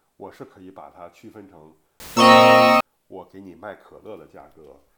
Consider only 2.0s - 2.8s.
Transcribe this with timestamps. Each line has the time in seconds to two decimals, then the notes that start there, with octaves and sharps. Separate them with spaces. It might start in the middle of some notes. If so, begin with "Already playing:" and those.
2.17 A#2 C4 D#5 A#5 C#6 E6